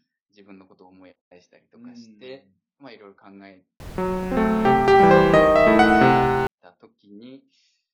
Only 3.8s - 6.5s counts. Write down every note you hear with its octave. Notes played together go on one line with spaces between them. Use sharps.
F#3
C4
A3
C3 G4
G4
E3 G3
C5
D#3 D#5
E5
A3 E4
F#5
C3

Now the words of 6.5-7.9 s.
たときに、